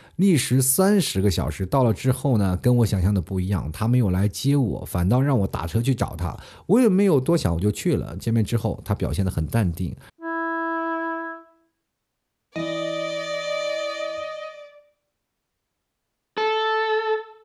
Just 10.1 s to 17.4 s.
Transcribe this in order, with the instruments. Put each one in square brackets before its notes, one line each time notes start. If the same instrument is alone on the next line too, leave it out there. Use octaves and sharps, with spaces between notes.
[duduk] E4
[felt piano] E3 [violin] D5 [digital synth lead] D#5
[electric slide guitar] A4